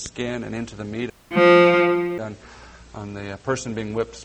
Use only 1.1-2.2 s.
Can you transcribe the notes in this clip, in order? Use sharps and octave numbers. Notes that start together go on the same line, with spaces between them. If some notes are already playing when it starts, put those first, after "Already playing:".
F3